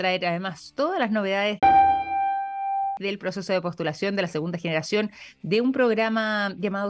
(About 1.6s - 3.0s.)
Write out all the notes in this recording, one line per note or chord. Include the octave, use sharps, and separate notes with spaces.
G5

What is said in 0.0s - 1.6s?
traer además todas las novedades